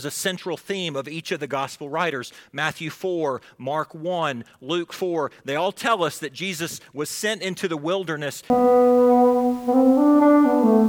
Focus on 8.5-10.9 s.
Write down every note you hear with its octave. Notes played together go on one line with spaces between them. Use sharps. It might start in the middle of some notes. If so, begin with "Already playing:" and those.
Already playing: B3
B3
C4
D4
D4
B3
A3